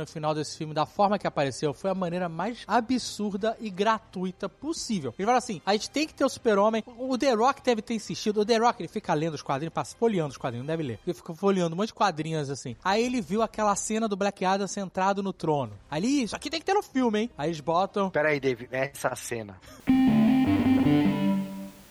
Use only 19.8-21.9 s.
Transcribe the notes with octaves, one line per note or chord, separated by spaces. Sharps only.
C4
D3 A3
C4
G2 D4
B3
C4
C4
D3 D4
G3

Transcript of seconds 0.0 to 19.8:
no final desse filme da forma que apareceu, foi a maneira mais absurda e gratuita possível. Ele fala assim, a gente tem que ter o super-homem, o The Rock deve ter insistido, o The Rock ele fica lendo os quadrinhos, passa folheando os quadrinhos, não deve ler, ele fica folheando um monte de quadrinhos assim. Aí ele viu aquela cena do Black Adam sentado no trono. Ali, isso aqui tem que ter no filme, hein? Aí eles botam... Pera aí, David, essa cena.